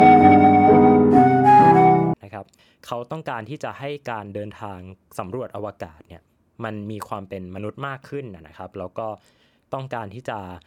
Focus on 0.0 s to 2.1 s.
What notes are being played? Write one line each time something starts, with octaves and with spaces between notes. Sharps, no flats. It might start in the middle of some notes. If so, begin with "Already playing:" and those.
Already playing: G2 D#3 G#3 B3 F#5
G2
D#3 G#3 B3
C3 F#5
G#5
E3 G3
F#5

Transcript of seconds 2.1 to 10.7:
นะครับเขาต้องการที่จะให้การเดินทางสำรวจอวกาศเนี่ยมันมีความเป็นมนุษย์มากขึ้นนะครับ แล้วก็ต้องการที่จะ